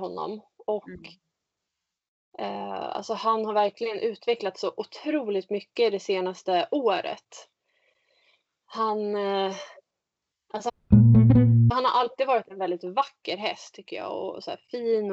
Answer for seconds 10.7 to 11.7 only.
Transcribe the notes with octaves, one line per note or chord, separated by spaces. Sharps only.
A#2 G#3
A3
C4
B3